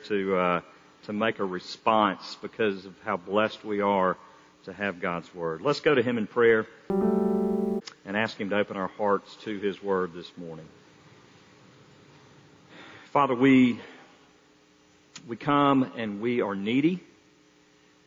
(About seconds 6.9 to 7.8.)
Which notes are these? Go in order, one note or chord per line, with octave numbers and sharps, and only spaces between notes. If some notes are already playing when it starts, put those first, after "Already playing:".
Already playing: F#3 G3
A3